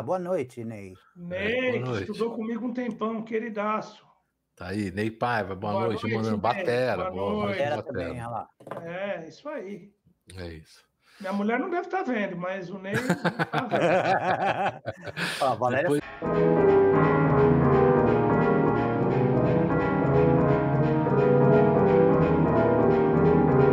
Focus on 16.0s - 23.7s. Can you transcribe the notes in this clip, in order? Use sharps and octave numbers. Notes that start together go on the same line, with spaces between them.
E3 G#3 B3 D#4 G#4
G2 G3 C#4 G4
D#2 D#3 G#3 C#4
E2 C#3 G#3
D#2 D#3 G#3 B3 G4
A#2 A#3 D#4 G#4
D#3 G3 A#3 C#4 G#4
A#2 A#3 C#4
C#2 B2 G3
G2 E3 G#3 D#4
D#3 G3 C#4
E2 C#3 E3
C#3 G#3 D#4
D#3 A#3 D#4
C#3 G3 B3
G2 D#3 A#3 E4 G#4
E3 G3 C#4 G4 B4
E2 D#3 G#3 C#4
A#2 G#3 B3 E4 A#4
D#3 A#3 C#4 G4
E2 D#3 G3 C#4 G#4
C#3 G#3 B3 G4